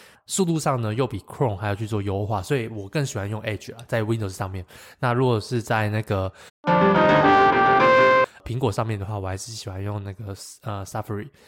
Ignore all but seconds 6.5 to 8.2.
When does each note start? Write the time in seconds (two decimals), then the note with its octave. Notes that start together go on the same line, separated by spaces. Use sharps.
6.67 F2 F3 D4
6.81 G2 G3
6.95 F2 F3 D#4
7.09 D2 D3
7.23 D2 D3 G4
7.37 C3
7.52 A#2 G4
7.66 C3
7.80 A#2 C5
7.98 C3